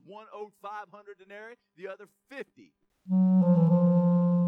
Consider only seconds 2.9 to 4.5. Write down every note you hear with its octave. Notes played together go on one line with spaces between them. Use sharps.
F#3
F3
E3
F3